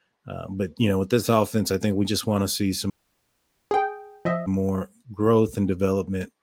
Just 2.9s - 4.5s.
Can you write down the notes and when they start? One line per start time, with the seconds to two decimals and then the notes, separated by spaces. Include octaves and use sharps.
3.71 G#4 G5
4.25 F3 D#5 E5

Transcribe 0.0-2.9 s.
Uh, but you know, with this offense, I think we just want to see some